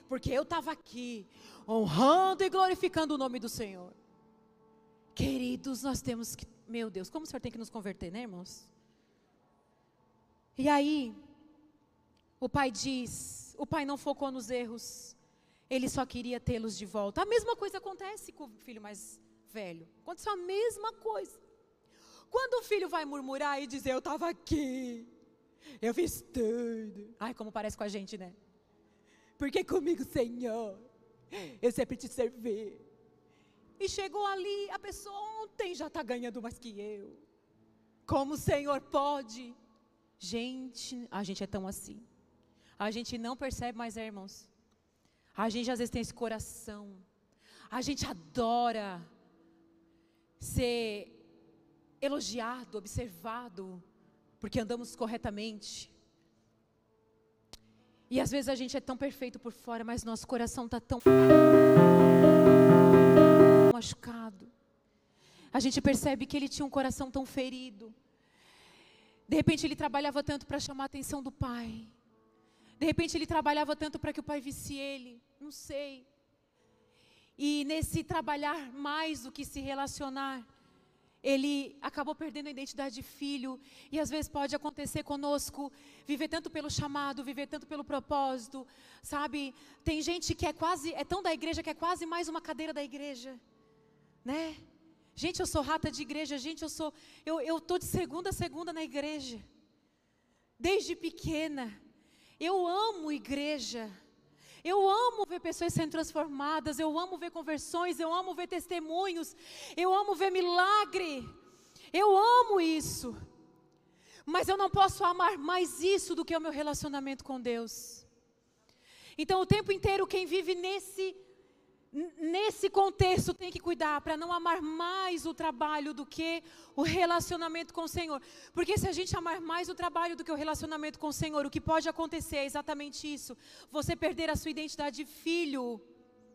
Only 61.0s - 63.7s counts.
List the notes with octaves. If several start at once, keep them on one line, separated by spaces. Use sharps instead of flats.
C3
D#4
C3
F3
C3
D#4
C3
F3
C3
D#4
C3